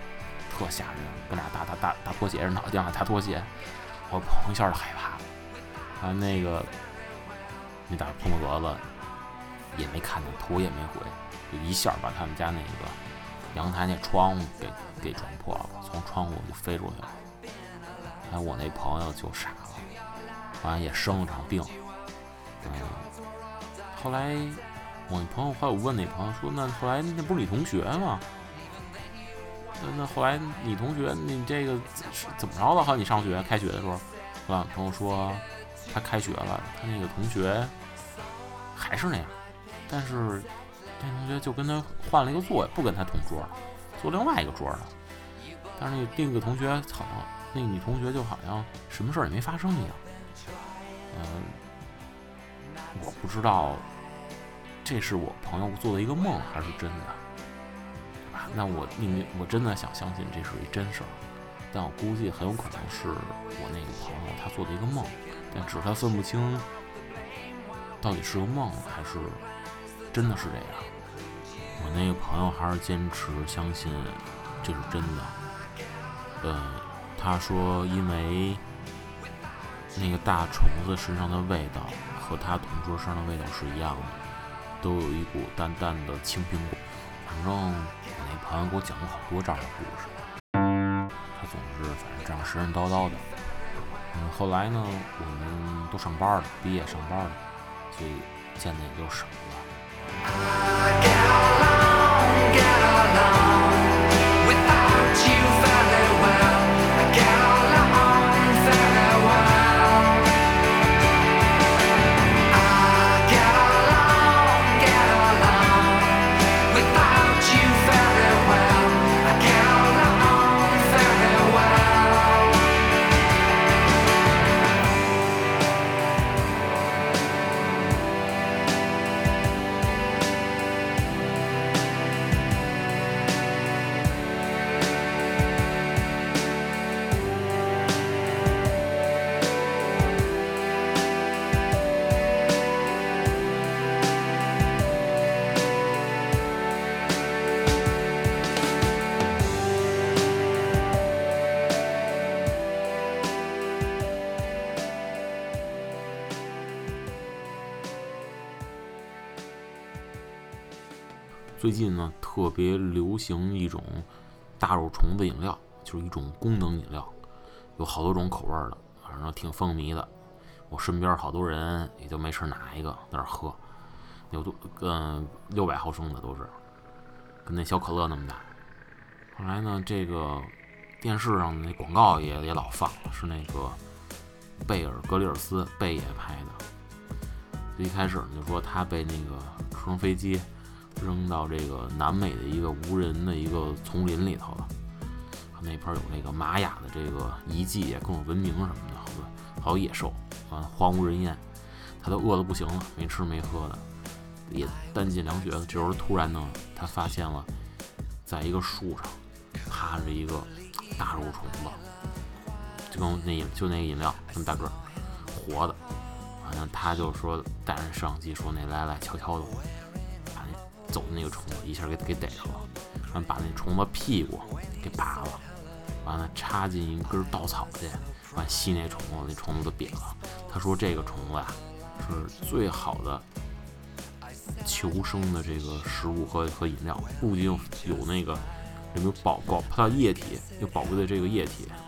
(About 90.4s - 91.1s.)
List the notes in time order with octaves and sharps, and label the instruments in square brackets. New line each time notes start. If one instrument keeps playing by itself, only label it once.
[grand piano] G2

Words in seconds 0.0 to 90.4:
特吓人，跟俩大大大大拖鞋似的，脑袋上大拖鞋，我朋友一下就害怕了，啊那个那大胖蛾子。也没看见头也没回，就一下把他们家那个阳台那窗户给给撞破了，从窗户就飞出去了。哎，我那朋友就傻了，完了也生了场病。嗯，后来我那朋友还有问那朋友说，那后来那不是你同学吗？那那后来你同学你这个是怎么着了？好，你上学开学的时候，我朋友说他开学了，他那个同学还是那样。但是那同学就跟他换了一个座位，不跟他同桌，坐另外一个桌了。但是那个另一个同学好像那女同学就好像什么事儿也没发生一样。嗯，我不知道这是我朋友做的一个梦还是真的，那我宁愿我真的想相信这是一真事儿，但我估计很有可能是我那个朋友他做的一个梦，但只是他分不清到底是个梦还是。真的是这样，我那个朋友还是坚持相信这是真的。呃，他说，因为那个大虫子身上的味道和他同桌身上的味道是一样的，都有一股淡淡的青苹果。反正好像给我讲过好多这样的故事，